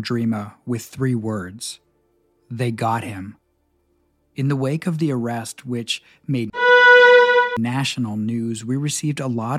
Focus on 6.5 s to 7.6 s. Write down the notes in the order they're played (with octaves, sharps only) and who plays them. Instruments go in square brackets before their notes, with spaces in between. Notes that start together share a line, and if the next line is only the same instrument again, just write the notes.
[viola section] B4